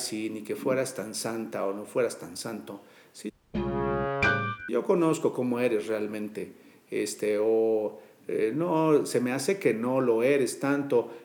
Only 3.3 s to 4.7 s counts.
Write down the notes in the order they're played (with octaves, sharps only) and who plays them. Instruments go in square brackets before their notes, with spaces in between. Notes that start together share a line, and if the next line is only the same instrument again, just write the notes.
[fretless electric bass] B1 G3 G#3 [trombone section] C#3 [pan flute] F4
[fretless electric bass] A2 G3 [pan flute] D6 [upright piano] F#6 G6 D7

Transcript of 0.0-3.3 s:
sí, ni que fueras tan santa o no fueras tan santo. Si